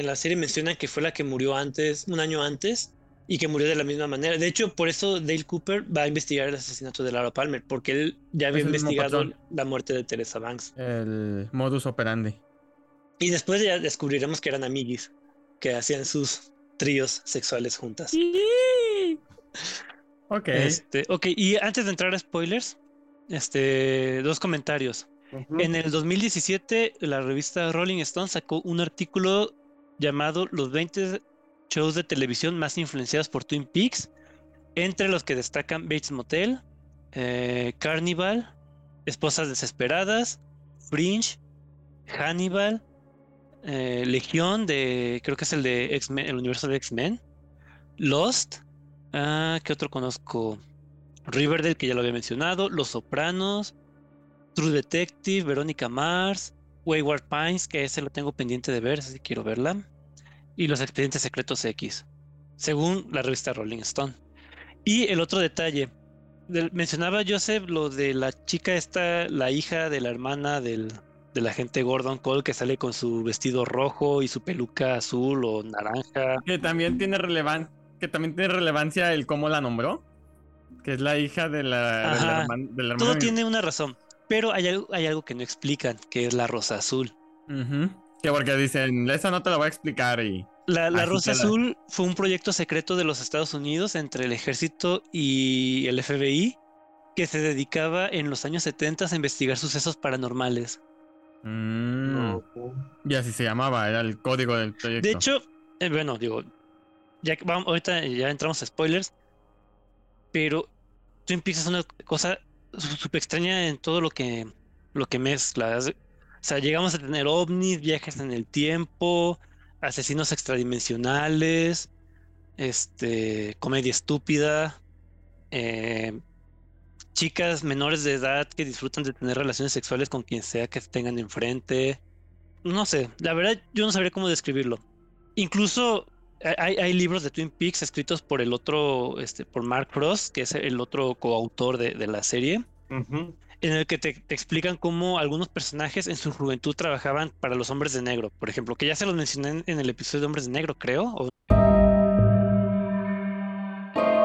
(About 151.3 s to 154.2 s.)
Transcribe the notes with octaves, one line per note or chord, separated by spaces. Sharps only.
A1 G3 D#5 E5 A#5
A1
A3 D#4 F4 C5 C#5 D#5